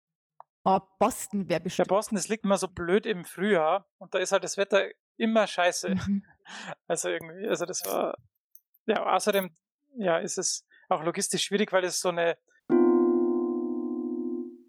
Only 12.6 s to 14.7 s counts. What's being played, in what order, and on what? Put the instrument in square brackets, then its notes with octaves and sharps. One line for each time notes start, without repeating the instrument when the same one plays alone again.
[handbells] B3 C4 D#4 F4